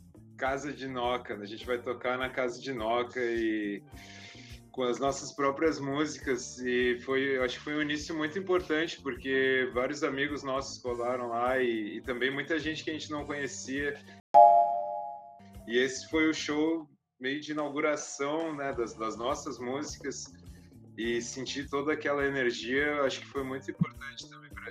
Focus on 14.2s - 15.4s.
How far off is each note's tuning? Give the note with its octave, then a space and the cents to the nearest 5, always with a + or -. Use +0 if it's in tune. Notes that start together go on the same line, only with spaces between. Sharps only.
D5 +30 F5 -15 G#5 +0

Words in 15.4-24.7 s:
e esse foi o show meio de inauguração né, das, das nossas músicas e sentir toda aquela energia, acho que foi muito importante também